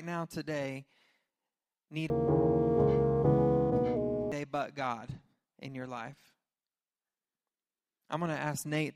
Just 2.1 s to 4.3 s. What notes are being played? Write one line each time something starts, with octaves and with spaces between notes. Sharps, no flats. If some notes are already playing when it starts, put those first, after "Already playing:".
Already playing: D#2 C#3 E3 A#3
D#2 C#3 E3
C#2 C#3 E3 G#3
C#2 C#3 E3 G#3 B3
B2 A#3 B3 D#4 F#4
G#3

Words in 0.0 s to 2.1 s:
now, today, need